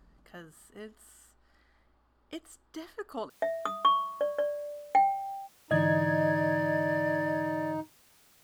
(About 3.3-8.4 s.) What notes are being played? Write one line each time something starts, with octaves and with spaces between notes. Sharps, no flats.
E5
D#6
C#6
D5
D5
G5
G#2 D3 E3 D#4 D5 D#5 G#6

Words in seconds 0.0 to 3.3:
because it's it's difficult.